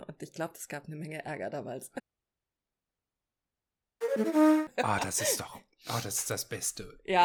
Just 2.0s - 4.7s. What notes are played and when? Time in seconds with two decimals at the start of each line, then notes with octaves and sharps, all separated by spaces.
4.01 A#4
4.09 C#5
4.17 A3
4.25 E4
4.33 D#4